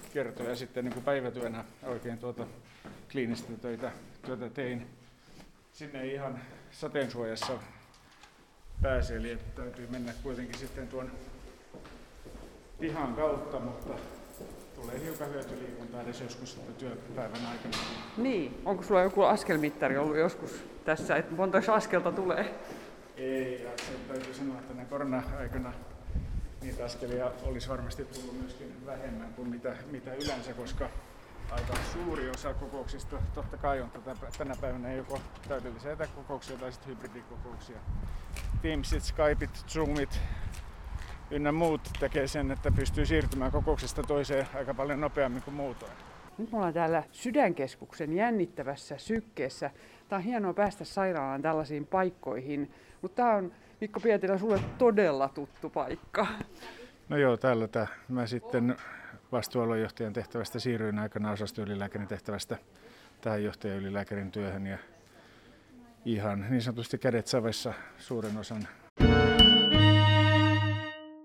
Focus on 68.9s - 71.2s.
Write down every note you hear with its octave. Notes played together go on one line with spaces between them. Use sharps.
B1 F2 D3 A#3 F#5
G#3 F#7
G#2 D#4 A#5